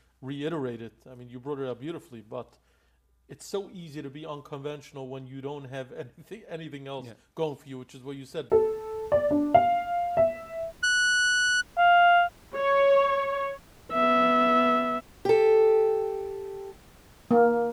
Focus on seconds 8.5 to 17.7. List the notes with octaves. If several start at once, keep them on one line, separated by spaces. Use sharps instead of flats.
A4
D5
D4
F5
E5
F#6
F5
C#5
B3 E5
G4 A4
A#3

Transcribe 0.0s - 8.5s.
reiterate it. I mean, you brought it up beautifully, but it's so easy to be unconventional when you don't have anything anything else Yeah. going for you, which is what you said.